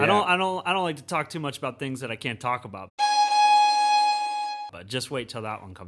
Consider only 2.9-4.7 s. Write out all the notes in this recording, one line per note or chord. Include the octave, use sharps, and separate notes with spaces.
G#5
G#5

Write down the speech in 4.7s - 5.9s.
But just wait till that one comes.